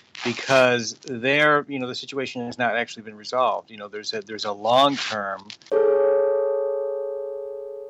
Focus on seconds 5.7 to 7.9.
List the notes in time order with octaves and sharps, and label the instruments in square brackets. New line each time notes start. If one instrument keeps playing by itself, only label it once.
[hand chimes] G#4 A4 C#5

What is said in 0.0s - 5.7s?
because there, you know, the situation has not actually been resolved. You know, there's a there's a long term,